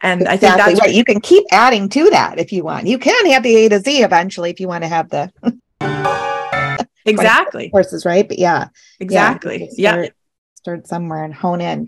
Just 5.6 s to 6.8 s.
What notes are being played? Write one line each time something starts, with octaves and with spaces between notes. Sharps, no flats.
D3 G4 F#6
A#4 C#5 G5 G#5 D6
C#3 F#5 E6 A6 C7 C#7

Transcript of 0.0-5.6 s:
And exactly I think that's right. You can keep adding to that if you want. You can have the A to Z eventually if you want to have the